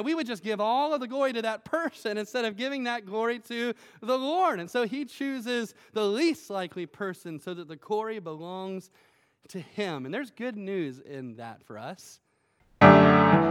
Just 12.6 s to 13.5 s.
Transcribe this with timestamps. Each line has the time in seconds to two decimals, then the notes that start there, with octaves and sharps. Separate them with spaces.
12.81 F#2 D3 A3 D4 G4
13.33 E3